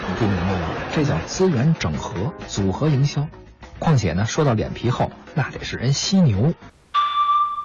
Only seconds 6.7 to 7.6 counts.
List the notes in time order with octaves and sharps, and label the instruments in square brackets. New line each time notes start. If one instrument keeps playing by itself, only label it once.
[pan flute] D6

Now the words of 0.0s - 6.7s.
你不明白吗？这叫资源整合、组合营销。况且呢，说到脸皮厚，那得是人犀牛。